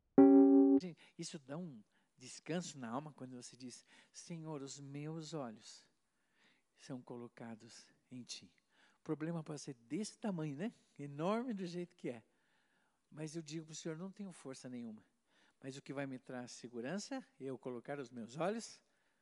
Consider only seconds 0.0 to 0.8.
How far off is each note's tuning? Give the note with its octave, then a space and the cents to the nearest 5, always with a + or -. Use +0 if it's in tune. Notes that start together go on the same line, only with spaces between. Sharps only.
C#4 -10 G4 +0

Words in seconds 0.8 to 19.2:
Gente, isso dá um, descanso na alma quando você diz: Senhor, os meus olhos são colocados em Ti. O problema pode ser desse tamanho, né? Enorme do jeito que é. Mas eu digo para o Senhor: não tenho força nenhuma. Mas o que vai me trazer segurança é eu colocar os meus olhos